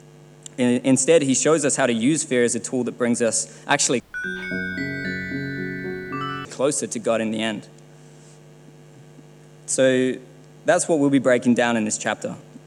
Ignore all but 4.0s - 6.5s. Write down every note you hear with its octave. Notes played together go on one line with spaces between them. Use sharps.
F#6
F#3 G6
C#7
F#2
C#3 B6
F#2 A6
C#3
F#3
F#3
C#3 D6
E6
F#6